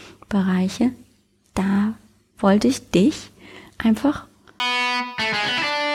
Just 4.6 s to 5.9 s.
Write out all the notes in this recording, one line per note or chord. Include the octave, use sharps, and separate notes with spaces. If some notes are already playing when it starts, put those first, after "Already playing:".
Already playing: B3
A3
G#3
C#4
B3
E4
D4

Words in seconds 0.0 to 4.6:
Bereiche, da wollte ich dich einfach